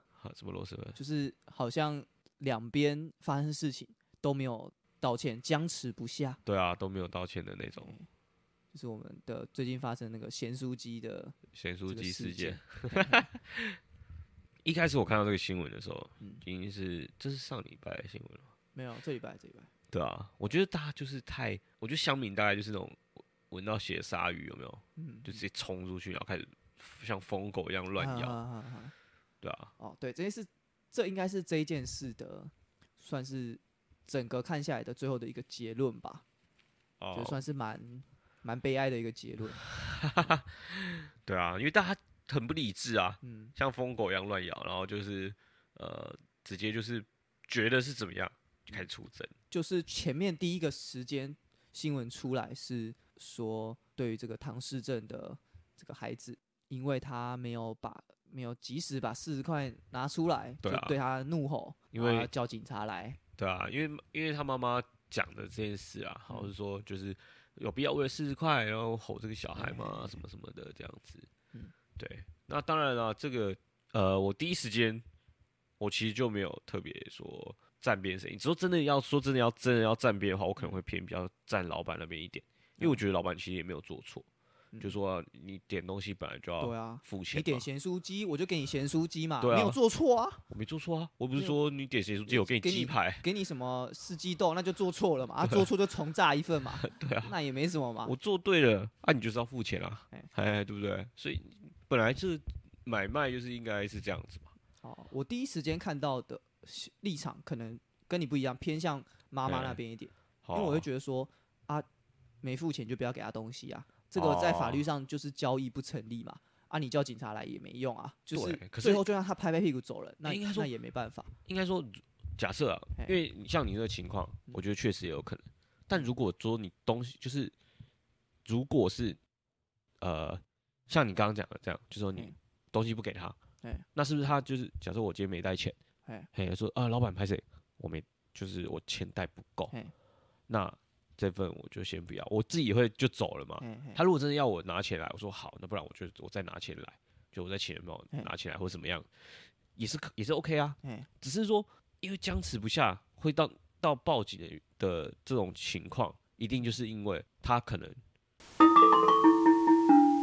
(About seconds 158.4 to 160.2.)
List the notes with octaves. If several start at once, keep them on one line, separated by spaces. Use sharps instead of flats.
E4 D#6
D6
A4
C6
A4
C#6
E4
E4
E4
D4